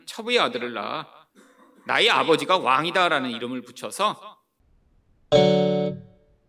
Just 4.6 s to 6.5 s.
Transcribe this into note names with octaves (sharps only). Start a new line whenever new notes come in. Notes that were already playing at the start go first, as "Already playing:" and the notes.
D3 F#3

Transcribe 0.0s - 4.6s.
첩의 아들을 낳아 나의 아버지가 왕이다라는 이름을 붙여서